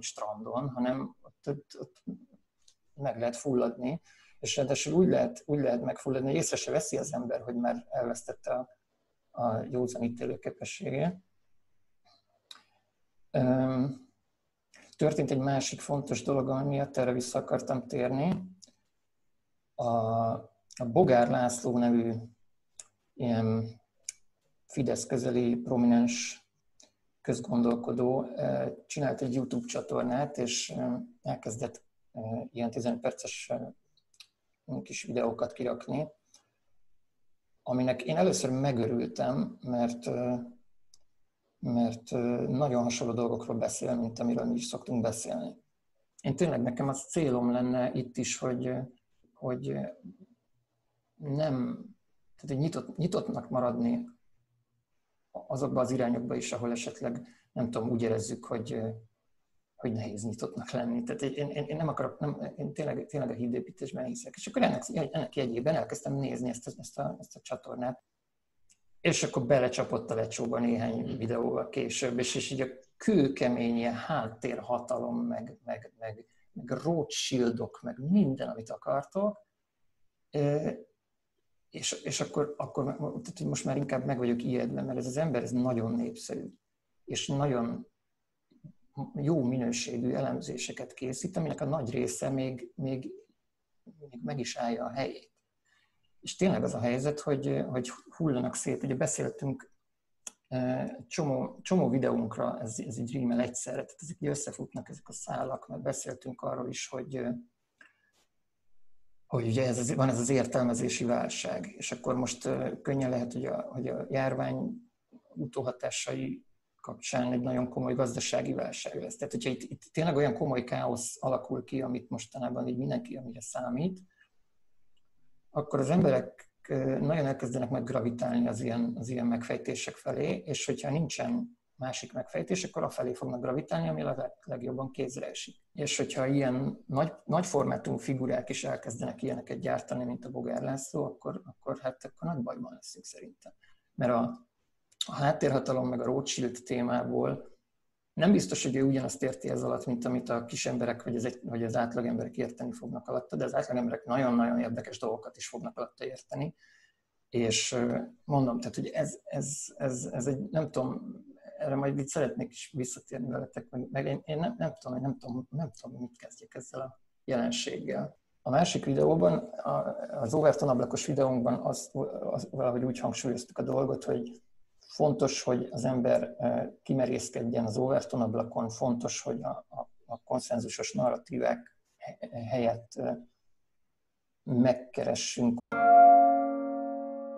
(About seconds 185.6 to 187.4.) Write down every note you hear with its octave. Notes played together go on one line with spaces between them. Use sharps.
A#3 C#4 D5 F5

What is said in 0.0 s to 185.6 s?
strandon, hanem ott, ott, ott meg lehet fulladni, és ráadásul úgy lehet, úgy lehet megfulladni, hogy észre se veszi az ember, hogy már elvesztette a, a józan ítélő képességét. Történt egy másik fontos dolog, ami miatt erre vissza akartam térni. A, a Bogár László nevű ilyen Fidesz közeli prominens közgondolkodó csinált egy YouTube csatornát, és elkezdett ilyen 15 perces kis videókat kirakni, aminek én először megörültem, mert, mert nagyon hasonló dolgokról beszél, mint amiről mi is szoktunk beszélni. Én tényleg nekem az célom lenne itt is, hogy, hogy nem, tehát nyitott, nyitottnak maradni azokba az irányokba is, ahol esetleg, nem tudom, úgy érezzük, hogy, hogy nehéz nyitottnak lenni. Tehát én, én, én nem akarok, nem, én tényleg, tényleg a hídépítésben hiszek. És akkor ennek, ennek jegyében elkezdtem nézni ezt, ezt, a, ezt a csatornát. És akkor belecsapott a lecsóba néhány videóval később, és, és így a kőkemény ilyen háttérhatalom, meg, meg, meg, meg Rothschildok, meg minden, amit akartok, és, és akkor, akkor tehát most már inkább meg vagyok ijedve, mert ez az ember ez nagyon népszerű, és nagyon jó minőségű elemzéseket készít, aminek a nagy része még, még, még meg is állja a helyét. És tényleg az a helyzet, hogy, hogy hullanak szét. Ugye beszéltünk csomó, csomó videónkra, ez, ez így rímel egyszerre, tehát ezek összefutnak ezek a szálak, mert beszéltünk arról is, hogy, hogy ugye ez az, van ez az értelmezési válság, és akkor most könnyen lehet, hogy a, hogy a járvány utóhatásai kapcsán egy nagyon komoly gazdasági válság lesz. Tehát, hogyha itt, itt tényleg olyan komoly káosz alakul ki, amit mostanában így mindenki, amire számít, akkor az emberek nagyon elkezdenek meggravitálni az ilyen, az ilyen megfejtések felé, és hogyha nincsen másik megfejtés, akkor afelé fognak gravitálni, ami a leg, legjobban kézre esik. És hogyha ilyen nagy, nagy formátum figurák is elkezdenek ilyeneket gyártani, mint a Bogár László, akkor, akkor hát akkor nagy bajban leszünk szerintem. Mert a, a háttérhatalom meg a Rothschild témából nem biztos, hogy ő ugyanazt érti ez alatt, mint amit a kis emberek vagy az, egy, vagy az átlagemberek érteni fognak alatta, de az átlagemberek nagyon-nagyon érdekes dolgokat is fognak alatta érteni. És mondom, tehát, hogy ez, ez, ez, ez egy, nem tudom, erre majd itt szeretnék is visszatérni veletek, meg, én, én nem, nem, tudom, nem, tudom, nem tudom, mit kezdjek ezzel a jelenséggel. A másik videóban, az Overton ablakos videónkban azt, azt valahogy úgy hangsúlyoztuk a dolgot, hogy fontos, hogy az ember kimerészkedjen az Overton ablakon, fontos, hogy a, a, a konszenzusos narratívák helyett megkeressünk